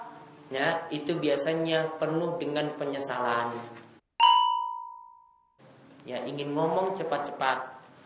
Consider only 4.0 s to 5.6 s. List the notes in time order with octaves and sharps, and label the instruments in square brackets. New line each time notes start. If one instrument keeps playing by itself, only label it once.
[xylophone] A#5 B5